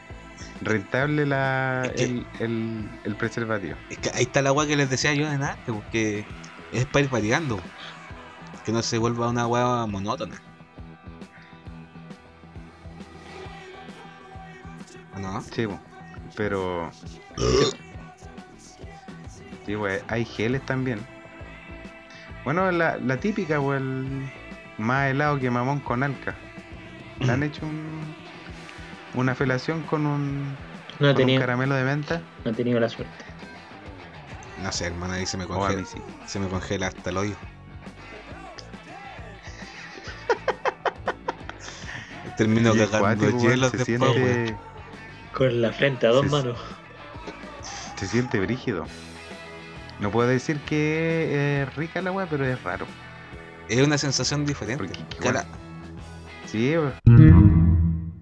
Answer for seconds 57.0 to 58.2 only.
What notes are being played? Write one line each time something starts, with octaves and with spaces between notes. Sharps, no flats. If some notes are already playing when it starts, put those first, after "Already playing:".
A#2
D#3
F2
G#2
E2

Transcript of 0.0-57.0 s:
rentable la, Es que- el, el, el preservativo. Es que ahí está la wea que les decía yo de nada, porque es para ir variando. Que no se vuelva una wea monótona. ¿O ¿No? Sí, pero. Sí, pues, hay geles también. Bueno, la, la típica, pues, el más helado que mamón con alca. ¿Le han hecho un- una felación con un, No, he con un tenido, caramelo de menta? no he tenido la suerte. No sé, hermano, ahí se me O a congela. sí. Se me congela hasta el hoyo. Termino Y cagando hielos se después, siente, Con la frente a dos manos. se siente brígido. No puedo decir que es rica la weá, pero es raro. Es una sensación diferente. Porque, Sí,